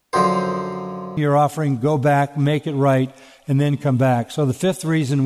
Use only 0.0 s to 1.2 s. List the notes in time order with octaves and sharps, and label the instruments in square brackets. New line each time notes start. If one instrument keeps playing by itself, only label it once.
[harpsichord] F#2 D3 F3 C5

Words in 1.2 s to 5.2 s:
your offering, go back, make it right, and then come back. So the fifth reason